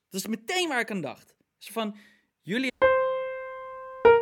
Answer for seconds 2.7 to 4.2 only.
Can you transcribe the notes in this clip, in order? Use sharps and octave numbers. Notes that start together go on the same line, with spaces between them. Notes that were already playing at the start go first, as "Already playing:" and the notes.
C5
A#4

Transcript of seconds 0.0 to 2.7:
Dat is meteen waar ik aan dacht. Dus van, jullie